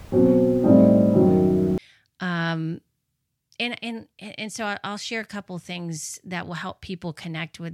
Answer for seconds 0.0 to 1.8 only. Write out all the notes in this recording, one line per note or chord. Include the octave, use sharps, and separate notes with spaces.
B2 F#3 C4 F#4 C5
A2 G3 C4 D#4
F#2 D#3 F#3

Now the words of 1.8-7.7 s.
um, and and and so I'll share a couple things that will help people connect with